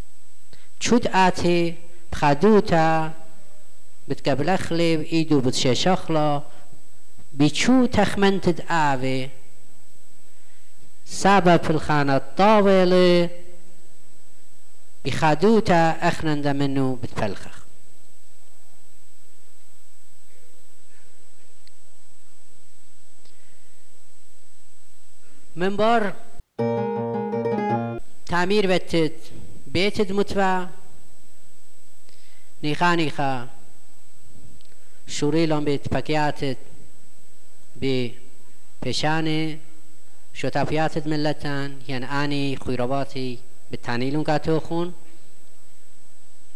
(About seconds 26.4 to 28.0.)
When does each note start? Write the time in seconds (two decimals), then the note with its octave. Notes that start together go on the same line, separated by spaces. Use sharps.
26.59 A#2 A#4
26.77 G#3
26.96 A#2
27.14 G#3
27.32 A#2 A#4
27.45 A#4
27.51 G#3
27.58 G#4
27.69 A#2 F4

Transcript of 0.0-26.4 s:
چود آتی بخدو تا بتقبلخلي إيدو بتشيشخلا بيچو تخمنتد آوه سبب الخانة الطاولة بخدوتا أخنند منه بتفلخخ. من بار